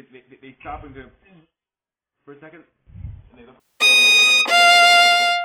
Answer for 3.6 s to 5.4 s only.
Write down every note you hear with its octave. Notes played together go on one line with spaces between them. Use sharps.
D#6
F5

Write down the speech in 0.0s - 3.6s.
they, they stop and go for a second, and they look